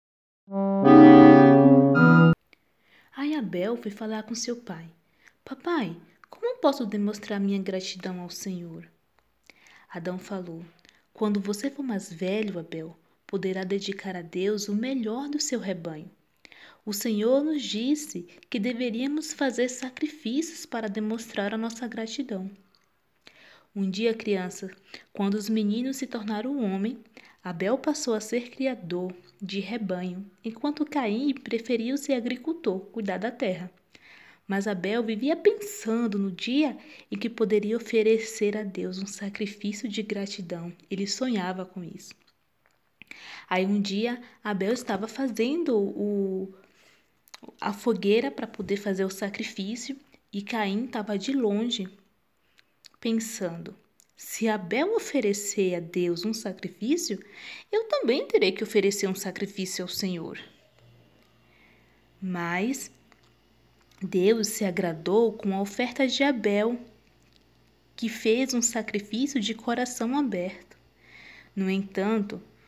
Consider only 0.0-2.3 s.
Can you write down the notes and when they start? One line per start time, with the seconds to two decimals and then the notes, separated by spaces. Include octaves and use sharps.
0.50 G3
0.84 C#3 B3 D#4 G4
1.61 C4
1.94 E3 B3 D4 D#6 F6